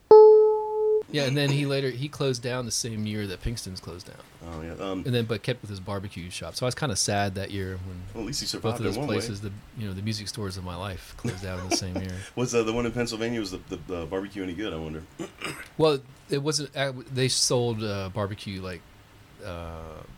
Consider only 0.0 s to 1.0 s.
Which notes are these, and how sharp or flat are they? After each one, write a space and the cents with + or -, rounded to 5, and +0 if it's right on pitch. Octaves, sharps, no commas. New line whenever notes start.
A4 -40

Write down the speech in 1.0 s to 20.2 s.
Yeah, and then he later he closed down the same year that Pinkston's closed down, Oh yeah. Um, and then but kept with his barbecue shop. So I was kind of sad that year when well, at least he survived both of those places, way. the you know the music stores of my life, closed down in the same year. Was uh, the one in Pennsylvania? Was the, the, the barbecue any good? I wonder. Well, it wasn't. uh, They sold uh, barbecue like uh,